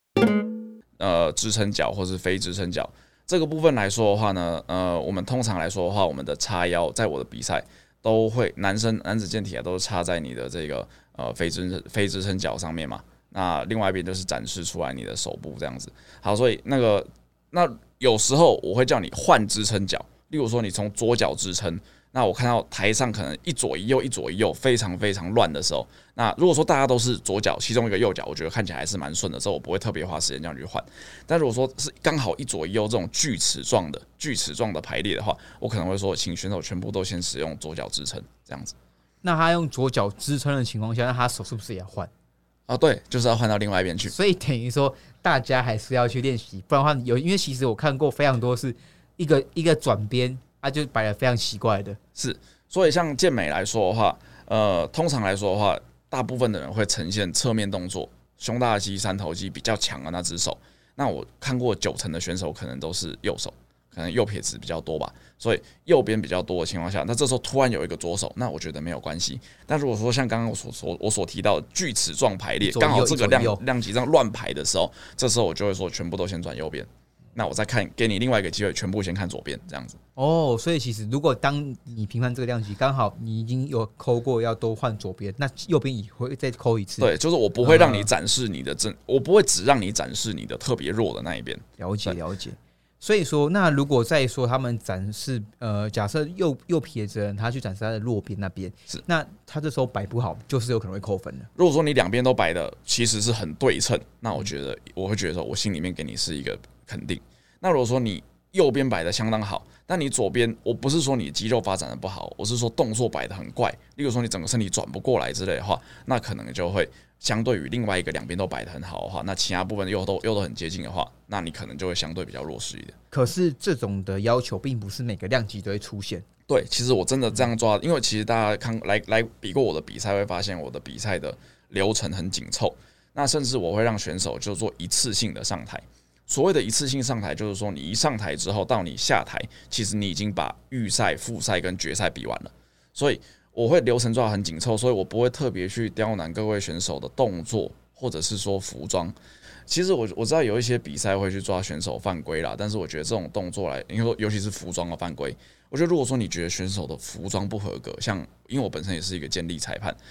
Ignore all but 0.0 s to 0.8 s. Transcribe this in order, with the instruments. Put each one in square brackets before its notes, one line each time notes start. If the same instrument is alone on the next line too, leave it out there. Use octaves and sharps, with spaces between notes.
[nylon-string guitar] G4
A#3
G#3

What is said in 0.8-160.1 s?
呃支撑脚或是非支撑脚这个部分来说的话呢，呃，我们通常来说的话，我们的叉腰在我的比赛都会男生男子健体啊都是插在你的这个呃非支非支撑脚上面嘛。那另外一边就是展示出来你的手部这样子，好，所以那个那有时候我会叫你换支撑脚，例如说你从左脚支撑，那我看到台上可能一左一右一左一右非常非常乱的时候，那如果说大家都是左脚，其中一个右脚，我觉得看起来还是蛮顺的，时候我不会特别花时间这样去换。但如果说是刚好一左一右这种锯齿状的锯齿状的排列的话，我可能会说请选手全部都先使用左脚支撑这样子。那他用左脚支撑的情况下，那他手是不是也要换？啊，对，就是要换到另外一边去。所以等于说，大家还是要去练习，不然的话，有因为其实我看过非常多是一个一个转边，啊，就摆的非常奇怪的。是，所以像健美来说的话，呃，通常来说的话，大部分的人会呈现侧面动作，胸大肌、三头肌比较强的那只手。那我看过九成的选手可能都是右手。可能右撇子比较多吧，所以右边比较多的情况下，那这时候突然有一个左手，那我觉得没有关系。但如果说像刚刚我所所我所提到锯齿状排列，刚好这个量量级这样乱排的时候，这时候我就会说全部都先转右边，那我再看给你另外一个机会，全部先看左边这样子。哦，所以其实如果当你评判这个量级刚好你已经有抠过要多换左边，那右边也会再抠一次。对，就是我不会让你展示你的正，我不会只让你展示你的特别弱的那一边。了解，了解。所以说，那如果再说他们展示，呃，假设右右撇子人他去展示他的弱边那边，是那他这时候摆不好，就是有可能会扣分的。如果说你两边都摆的其实是很对称，那我觉得我会觉得说，我心里面给你是一个肯定。那如果说你右边摆的相当好，但你左边，我不是说你肌肉发展的不好，我是说动作摆的很怪。例如说你整个身体转不过来之类的话，那可能就会相对于另外一个两边都摆的很好的话，那其他部分又都又都很接近的话，那你可能就会相对比较弱势一点。可是这种的要求并不是每个量级都会出现。对，其实我真的这样抓，因为其实大家看来来比过我的比赛，会发现我的比赛的流程很紧凑。那甚至我会让选手就做一次性的上台。所谓的一次性上台，就是说你一上台之后到你下台，其实你已经把预赛、复赛跟决赛比完了。所以我会流程抓很紧凑，所以我不会特别去刁难各位选手的动作，或者是说服装。其实我我知道有一些比赛会去抓选手犯规啦，但是我觉得这种动作来，因为说尤其是服装的犯规。我觉得，如果说你觉得选手的服装不合格，像因为我本身也是一个健力裁判，